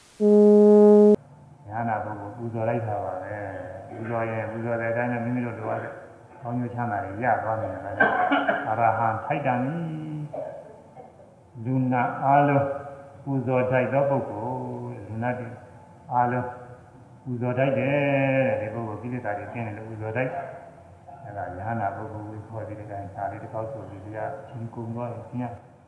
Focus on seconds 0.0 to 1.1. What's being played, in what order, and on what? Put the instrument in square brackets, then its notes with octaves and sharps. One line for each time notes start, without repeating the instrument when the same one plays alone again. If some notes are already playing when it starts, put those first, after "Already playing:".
[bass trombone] G#3